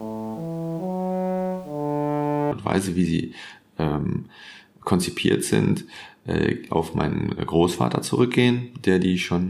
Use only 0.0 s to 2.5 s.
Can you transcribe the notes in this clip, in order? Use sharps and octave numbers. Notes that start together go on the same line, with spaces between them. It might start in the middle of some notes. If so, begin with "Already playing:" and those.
Already playing: A2
E3
F#3
D3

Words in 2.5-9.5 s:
und Weise, wie sie ähm, konzipiert sind, äh, auf meinen Großvater zurückgehen, der die schon